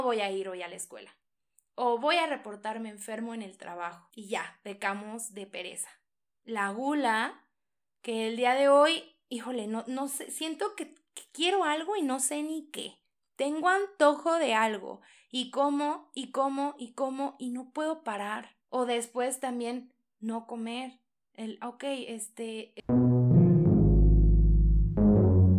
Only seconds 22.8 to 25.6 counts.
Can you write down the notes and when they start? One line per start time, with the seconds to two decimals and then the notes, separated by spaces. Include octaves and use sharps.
22.89 B2
23.31 D#3 F3
23.66 G#1
24.97 G#2
25.16 F#2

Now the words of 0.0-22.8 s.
voy a ir hoy a la escuela. O voy a reportarme enfermo en el trabajo. Y ya, pecamos de pereza. La gula, que el día de hoy, híjole, no, no sé, siento que quiero algo y no sé ni qué. Tengo antojo de algo y como y como y como y no puedo parar. O después también no comer. El, ok, este,